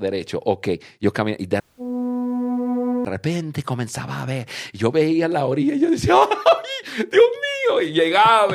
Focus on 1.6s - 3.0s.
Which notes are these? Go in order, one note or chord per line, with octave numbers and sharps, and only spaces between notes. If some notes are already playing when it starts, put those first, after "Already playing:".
B3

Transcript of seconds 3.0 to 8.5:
repente comenzaba a ver. Yo veía la orilla y yo decía, ¡ay, Dios mío! Y llegaba